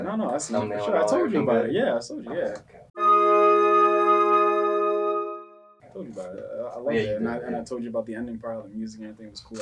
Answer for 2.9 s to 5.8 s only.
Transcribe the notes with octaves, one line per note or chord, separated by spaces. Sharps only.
G#3 F4 D#6